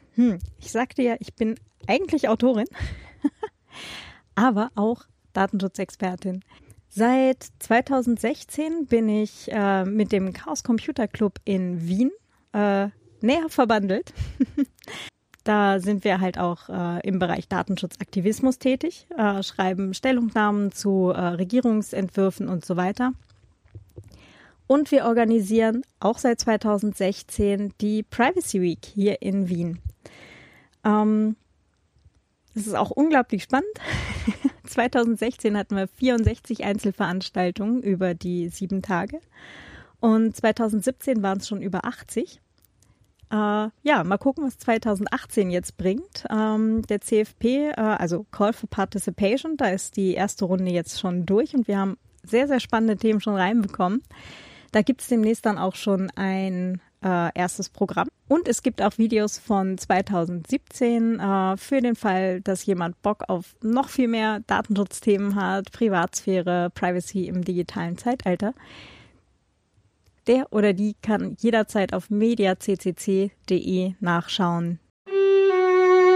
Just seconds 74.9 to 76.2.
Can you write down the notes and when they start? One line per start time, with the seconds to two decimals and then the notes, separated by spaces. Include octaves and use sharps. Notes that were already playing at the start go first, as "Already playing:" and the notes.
75.09 G4
75.50 F#4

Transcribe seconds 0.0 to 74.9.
Hm, ich sagte ja, ich bin eigentlich Autorin, aber auch Datenschutzexpertin. Seit 2016 bin ich äh, mit dem Chaos Computer Club in Wien äh, näher verbandelt. da sind wir halt auch äh, im Bereich Datenschutzaktivismus tätig, äh, schreiben Stellungnahmen zu äh, Regierungsentwürfen und so weiter. Und wir organisieren auch seit 2016 die Privacy Week hier in Wien. Ähm, das ist auch unglaublich spannend. 2016 hatten wir 64 Einzelveranstaltungen über die sieben Tage und 2017 waren es schon über 80. Äh, ja, mal gucken, was 2018 jetzt bringt. Ähm, der CFP, äh, also Call for Participation, da ist die erste Runde jetzt schon durch und wir haben sehr, sehr spannende Themen schon reinbekommen. Da gibt es demnächst dann auch schon ein äh, erstes Programm. Und es gibt auch Videos von 2017 äh, für den Fall, dass jemand Bock auf noch viel mehr Datenschutzthemen hat, Privatsphäre, Privacy im digitalen Zeitalter. Der oder die kann jederzeit auf mediaccc.de nachschauen.